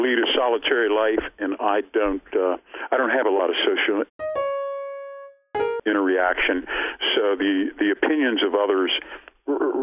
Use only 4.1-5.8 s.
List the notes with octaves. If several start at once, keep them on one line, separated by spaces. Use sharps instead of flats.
D#5
C#5
G#4
A#4